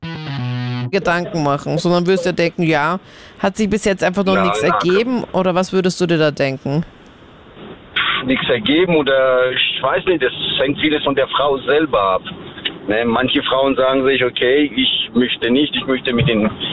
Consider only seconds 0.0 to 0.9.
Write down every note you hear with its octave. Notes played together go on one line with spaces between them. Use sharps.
E3
D#3
C#3
B2